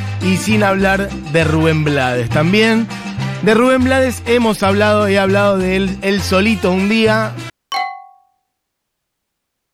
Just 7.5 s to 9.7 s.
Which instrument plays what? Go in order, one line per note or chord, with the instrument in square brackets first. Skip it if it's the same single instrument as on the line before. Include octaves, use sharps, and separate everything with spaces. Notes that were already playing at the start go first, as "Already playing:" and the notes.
[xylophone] F#5 G5 C#6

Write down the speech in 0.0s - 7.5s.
y sin hablar de Rubén Blades también. De Rubén Blades hemos hablado, he hablado de él, solito un día,